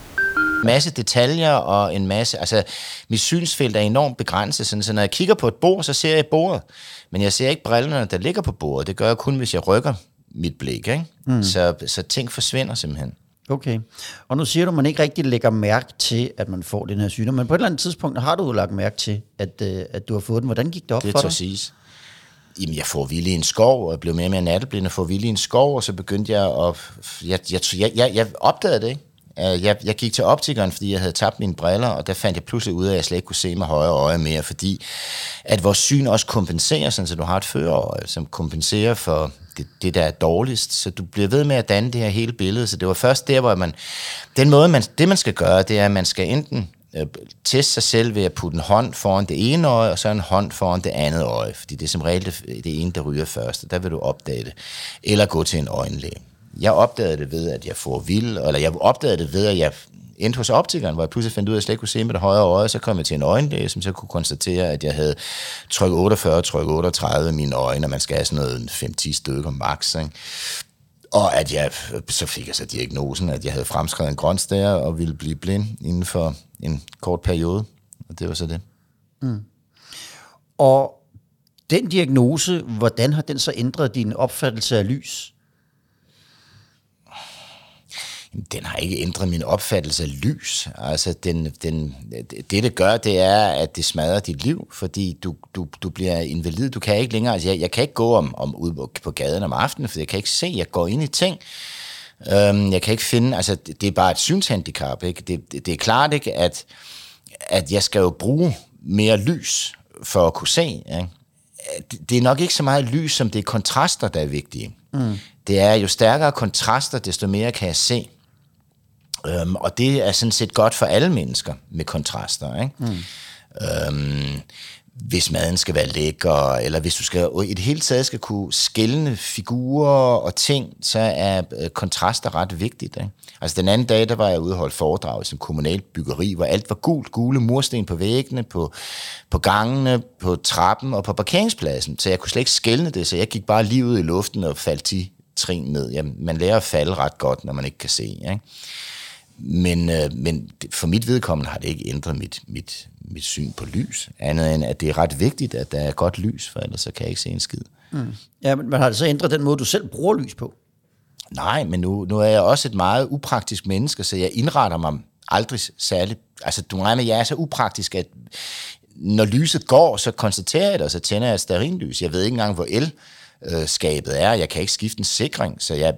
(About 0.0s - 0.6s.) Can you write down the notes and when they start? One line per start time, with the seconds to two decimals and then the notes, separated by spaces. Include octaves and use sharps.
0.18 G4 G6
0.36 D#4 F6